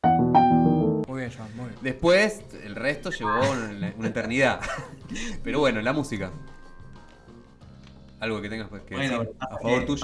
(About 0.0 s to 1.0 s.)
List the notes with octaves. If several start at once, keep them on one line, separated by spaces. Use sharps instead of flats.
E2 F#5
B2
B2 G5
E2
D#3
A3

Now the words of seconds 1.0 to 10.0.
Muy bien, Joan, muy bien. Después, el resto llevó una, una eternidad. Pero bueno, la música. Algo que tengas pues, que Bueno, decir a favor que- tuyo.